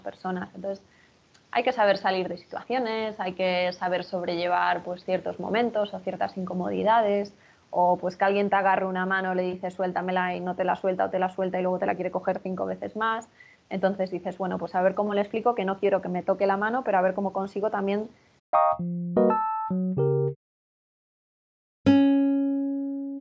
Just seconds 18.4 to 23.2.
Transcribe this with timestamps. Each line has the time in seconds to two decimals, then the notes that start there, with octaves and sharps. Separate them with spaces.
18.53 D#5 F5 G5 A#5 C#6 D#6
18.79 F3
19.17 G3 A#3 F#4 A#4 B4 D#5
19.30 A5 E6
19.71 F#3
19.97 C#3 G4 A#4
21.86 C#4